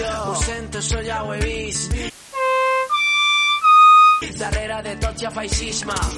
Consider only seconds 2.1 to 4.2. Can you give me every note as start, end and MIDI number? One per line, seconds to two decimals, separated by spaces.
2.35 2.82 72
2.92 3.54 86
3.63 4.18 87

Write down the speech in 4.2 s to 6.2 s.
Darrere de tot hi ha feixisme.